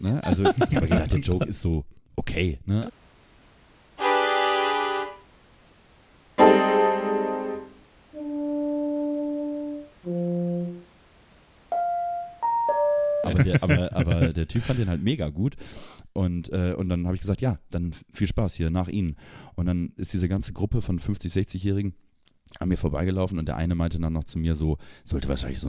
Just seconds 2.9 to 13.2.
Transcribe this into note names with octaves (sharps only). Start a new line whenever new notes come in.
D4 G4 G#4 B4
G3 G#3 C4 D#4 A4
D4
F3
F5
A#5
D5